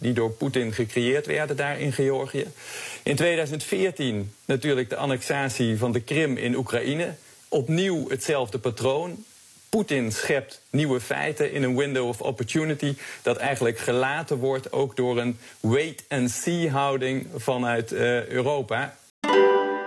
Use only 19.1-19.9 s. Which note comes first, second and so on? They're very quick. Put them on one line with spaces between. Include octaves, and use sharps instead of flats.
D4 B4 G4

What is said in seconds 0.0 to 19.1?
die door Poetin gecreëerd werden daar in Georgië. In 2014 natuurlijk de annexatie van de Krim in Oekraïne opnieuw hetzelfde patroon. Poetin schept nieuwe feiten in een window of opportunity. Dat eigenlijk gelaten wordt ook door een wait-and-see houding vanuit uh, Europa.